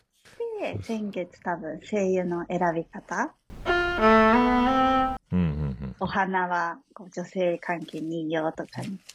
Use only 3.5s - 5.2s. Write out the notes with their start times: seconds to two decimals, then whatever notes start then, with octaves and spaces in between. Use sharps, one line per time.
3.66 F4
4.00 A3
4.34 B3
4.67 C4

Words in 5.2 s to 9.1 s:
うんうんうん。お花はこう女性関係にいいよとかね、